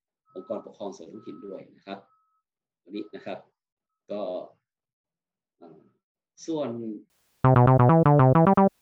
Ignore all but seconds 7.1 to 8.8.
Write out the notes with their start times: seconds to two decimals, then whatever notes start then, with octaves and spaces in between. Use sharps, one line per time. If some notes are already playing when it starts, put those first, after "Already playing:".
7.44 C3
7.56 B2
7.67 C3
7.79 B2
7.89 E3
8.05 D3
8.19 C3
8.35 E3
8.47 G3
8.57 G3